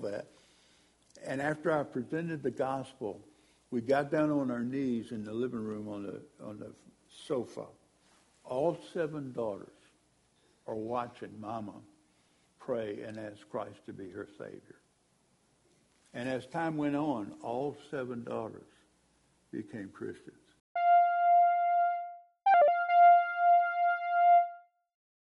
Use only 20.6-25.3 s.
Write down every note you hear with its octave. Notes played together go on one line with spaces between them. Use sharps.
F5
G5
F5
D5
F5
F5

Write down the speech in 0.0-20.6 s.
that. And after I presented the gospel, we got down on our knees in the living room on the, on the sofa. All seven daughters are watching Mama pray and ask Christ to be her Savior. And as time went on, all seven daughters became Christians.